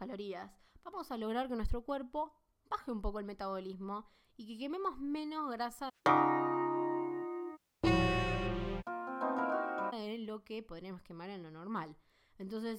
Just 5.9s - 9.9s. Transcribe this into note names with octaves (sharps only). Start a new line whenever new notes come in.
C#3 D#4 F4 F#5 D6
D#1 A2 F3 G3 F#4
A#3 F4
C4
A3 B3 C4 D#4
A#3 E4 A#4 F5
D#4 F#4
G3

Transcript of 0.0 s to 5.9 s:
calorías, vamos a lograr que nuestro cuerpo baje un poco el metabolismo y que quememos menos grasa